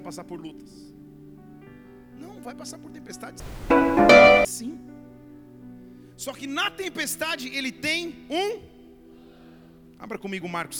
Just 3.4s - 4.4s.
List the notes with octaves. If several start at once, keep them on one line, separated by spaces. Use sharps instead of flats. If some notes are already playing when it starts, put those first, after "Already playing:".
C#4 E4 B4
G#3 D4 F4
B3 D5 E5 F5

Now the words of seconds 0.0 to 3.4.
passar por lutas. Não, vai passar por tempestade